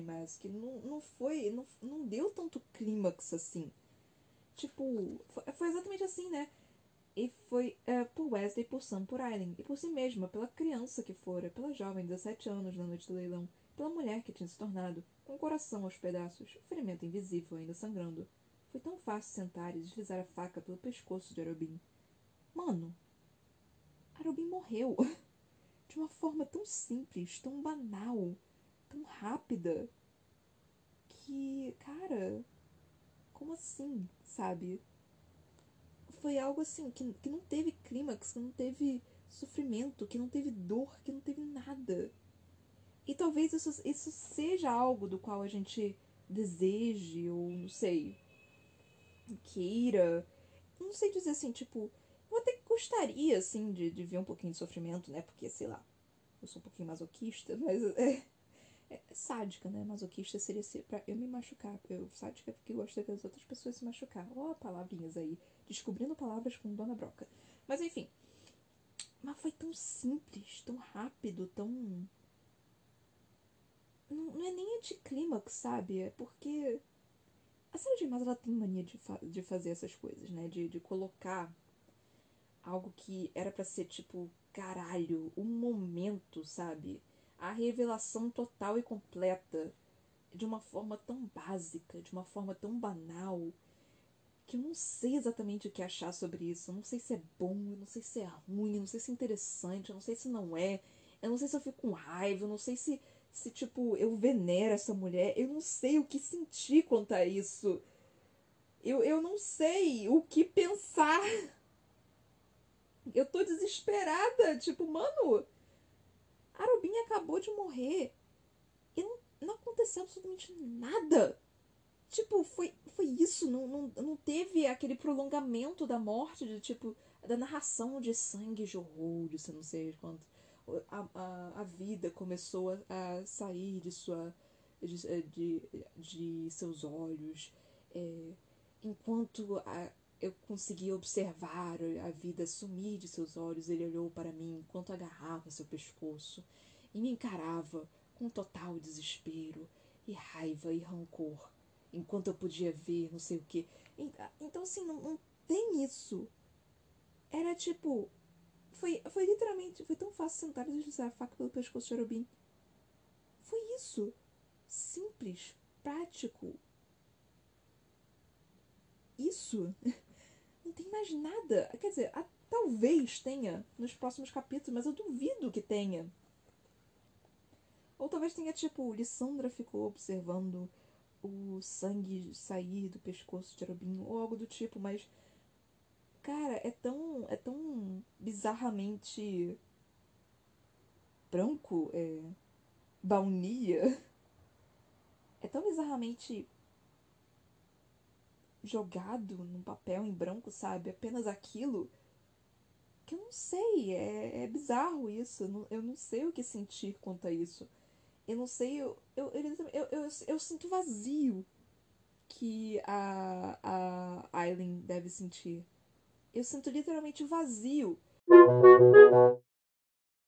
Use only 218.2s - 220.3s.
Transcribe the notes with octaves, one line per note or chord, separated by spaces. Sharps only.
B2 F4
B2
B2 F#4
B2
B2 G#4
B2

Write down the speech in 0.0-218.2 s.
Maas. Que não, não foi... Não, não deu tanto clímax assim Tipo, foi exatamente assim, né? E foi é, por Wesley, por Sam, por Aileen. E por si mesma, pela criança que fora, pela jovem, 17 anos, na noite do leilão. Pela mulher que tinha se tornado, com o coração aos pedaços, o ferimento invisível ainda sangrando. Foi tão fácil sentar e deslizar a faca pelo pescoço de Arobin. Mano, Arobin morreu. De uma forma tão simples, tão banal, tão rápida. Que, cara, como assim, sabe? Foi algo assim que, que não teve clímax, que não teve sofrimento, que não teve dor, que não teve nada. E talvez isso, isso seja algo do qual a gente deseje, ou não sei, queira. Não sei dizer assim, tipo, eu até gostaria, assim, de, de ver um pouquinho de sofrimento, né? Porque, sei lá, eu sou um pouquinho masoquista, mas é, é, sádica, né? Masoquista seria ser pra eu me machucar. Eu, sádica é porque gosto de ver as outras pessoas se machucar. Ó, oh, palavrinhas aí. Descobrindo palavras com Dona Broca. Mas enfim. Mas foi tão simples, tão rápido, tão. Não, não é nem anticlímax, sabe? É porque. A Sarah J. Ela tem mania de, fa de fazer essas coisas, né? De, de colocar algo que era para ser tipo, caralho, um momento, sabe? a revelação total e completa de uma forma tão básica, de uma forma tão banal, que eu não sei exatamente o que achar sobre isso. Eu não sei se é bom, eu não sei se é ruim, eu não sei se é interessante, eu não sei se não é. Eu não sei se eu fico com raiva, eu não sei se, se tipo, eu venero essa mulher. Eu não sei o que sentir quanto a isso. Eu, eu não sei o que pensar. Eu tô desesperada. Tipo, mano, a Robin acabou de morrer e não, não aconteceu absolutamente nada. Tipo, foi, foi isso. Não, não, não teve aquele prolongamento da morte, de tipo, da narração de sangue, de horror, de não sei quanto. A, a, a vida começou a, a sair de sua. de, de, de seus olhos. É, enquanto a, eu conseguia observar a vida sumir de seus olhos, ele olhou para mim enquanto agarrava seu pescoço e me encarava com total desespero e raiva e rancor, enquanto eu podia ver não sei o que. Então, assim, não, não tem isso. Era tipo. Foi, foi literalmente. Foi tão fácil sentar e deslizar a faca pelo pescoço de Arubim. Foi isso. Simples, prático. Isso. Não tem mais nada. Quer dizer, a, talvez tenha nos próximos capítulos, mas eu duvido que tenha. Ou talvez tenha, tipo, Lissandra ficou observando o sangue sair do pescoço de Arubim, ou algo do tipo, mas. Cara, é tão. é tão bizarramente. branco, é. baunilha. É tão bizarramente jogado num papel em branco, sabe? Apenas aquilo. Que eu não sei, é, é bizarro isso. Eu não, eu não sei o que sentir quanto a isso. Eu não sei, eu, eu, eu, eu, sinto vazio que a, a Aileen deve sentir. Eu sinto literalmente vazio.